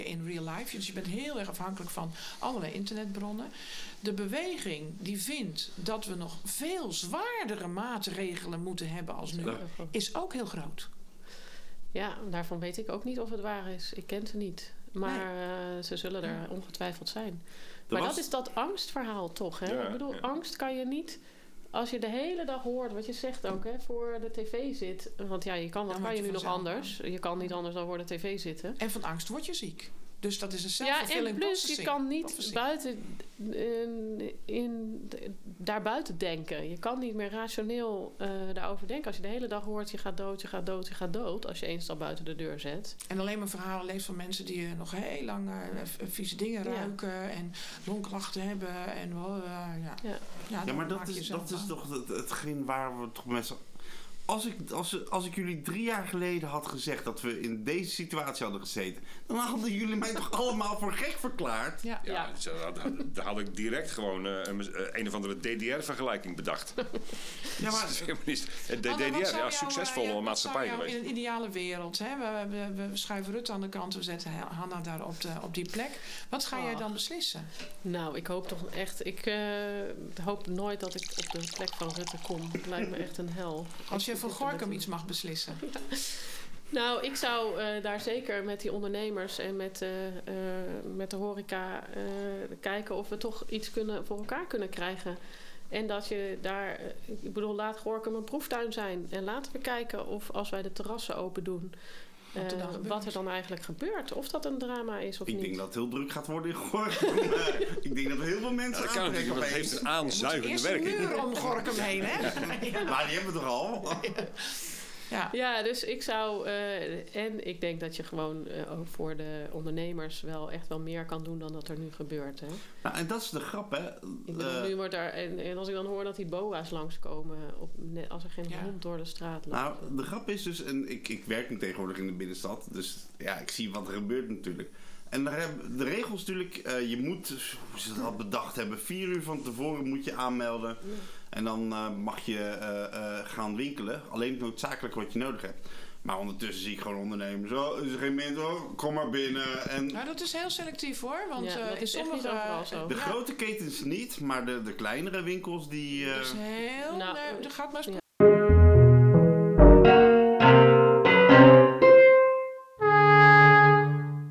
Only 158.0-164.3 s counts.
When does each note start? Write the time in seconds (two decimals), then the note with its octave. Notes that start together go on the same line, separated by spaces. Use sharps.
158.20 G#3
158.49 E2
158.75 B2
159.14 E3
159.58 G1 D#3 F#3 D4
159.85 A#3 F#4
160.40 C3 A#3
161.05 F#3 B4
161.29 C3 C4 C#4
161.82 C5
162.82 D3 G#4